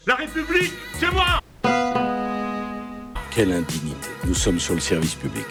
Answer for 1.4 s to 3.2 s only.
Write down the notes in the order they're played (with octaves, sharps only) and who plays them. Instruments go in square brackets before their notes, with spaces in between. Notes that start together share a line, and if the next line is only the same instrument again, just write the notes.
[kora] B3 F5 [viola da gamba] B4
[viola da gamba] G#3 [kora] B3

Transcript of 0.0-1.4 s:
La République, c'est moi